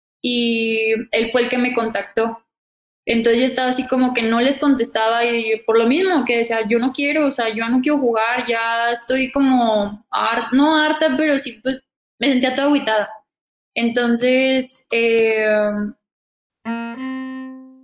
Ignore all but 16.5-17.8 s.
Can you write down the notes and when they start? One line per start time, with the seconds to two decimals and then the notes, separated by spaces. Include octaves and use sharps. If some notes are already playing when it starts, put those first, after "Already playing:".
16.65 A#3
16.98 C4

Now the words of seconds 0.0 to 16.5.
Y él fue el que me contactó. Entonces estaba así como que no les contestaba y por lo mismo que decía, yo no quiero, o sea, yo no quiero jugar, ya estoy como, no harta, pero sí, pues me sentía toda aguitada. Entonces, eh,